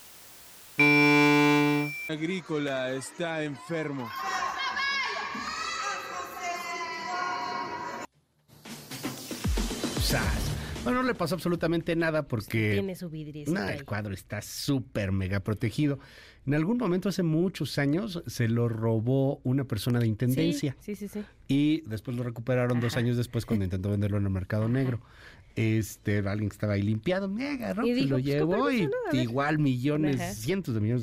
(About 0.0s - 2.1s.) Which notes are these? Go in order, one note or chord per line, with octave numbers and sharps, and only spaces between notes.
D3 D7